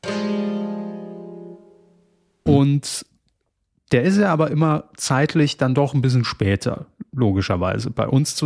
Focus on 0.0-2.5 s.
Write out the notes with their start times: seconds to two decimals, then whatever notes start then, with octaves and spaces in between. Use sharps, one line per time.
0.03 F3 G3 G#3